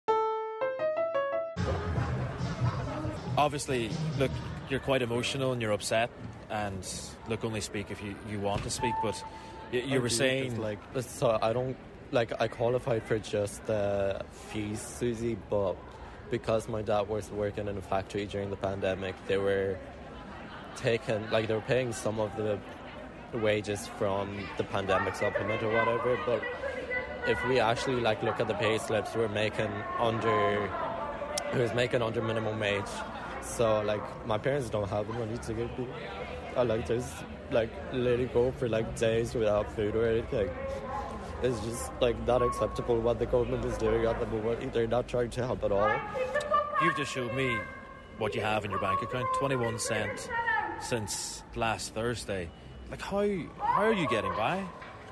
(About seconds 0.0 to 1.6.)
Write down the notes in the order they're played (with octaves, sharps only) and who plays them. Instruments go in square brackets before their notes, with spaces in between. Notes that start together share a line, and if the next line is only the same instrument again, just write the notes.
[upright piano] A4
C5
D#5
E5
C#5
E5